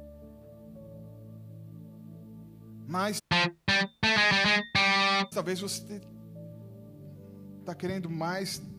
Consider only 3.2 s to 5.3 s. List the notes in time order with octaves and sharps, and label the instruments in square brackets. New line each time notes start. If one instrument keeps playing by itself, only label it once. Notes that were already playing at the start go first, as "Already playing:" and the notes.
[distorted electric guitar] F3
G3
A3
G#3
G3
G#3
G3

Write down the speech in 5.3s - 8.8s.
talvez você está querendo mais